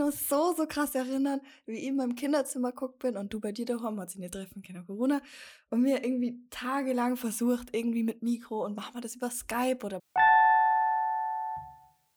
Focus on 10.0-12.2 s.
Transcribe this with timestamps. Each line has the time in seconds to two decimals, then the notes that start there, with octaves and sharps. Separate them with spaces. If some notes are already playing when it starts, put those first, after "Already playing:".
10.16 F#5 A5 A6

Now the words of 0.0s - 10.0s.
noch so, so krass erinnern, wie ich in meinem Kinderzimmer geguckt bin und du bei dir daheim, hat sich nicht treffen können, Corona, und mir irgendwie tagelang versucht, irgendwie mit Mikro und machen wir das über Skype oder